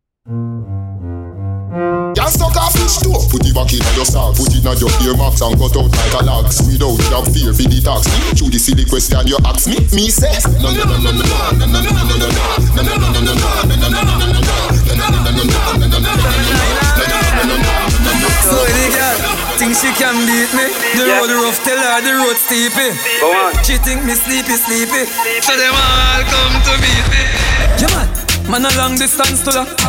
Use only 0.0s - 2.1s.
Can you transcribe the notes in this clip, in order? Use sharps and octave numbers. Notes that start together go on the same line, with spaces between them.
A#2
G2
F2
G2
F3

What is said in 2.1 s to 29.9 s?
Can't suck off fish too. Put it back in your sock. Put it in your ear max and cut out like a lax. Without you fear for the tax. Through the silly question you ask me, me say. So any girl think she can beat me The road rough, tell her the road steepy She think me sleepy, sleepy. So them all come to meet me. Yeah man man a long distance to la.